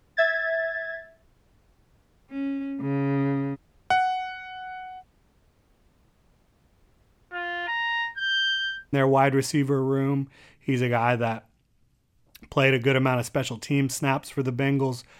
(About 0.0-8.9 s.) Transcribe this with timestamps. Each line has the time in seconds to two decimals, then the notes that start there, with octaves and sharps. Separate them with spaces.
0.17 E5 G#6 A6
2.30 C#4
2.81 C#3
3.90 F#5
7.32 F4
7.68 A#5
8.18 G6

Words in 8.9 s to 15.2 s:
their wide receiver room. He's a guy that played a good amount of special team snaps for the Bengals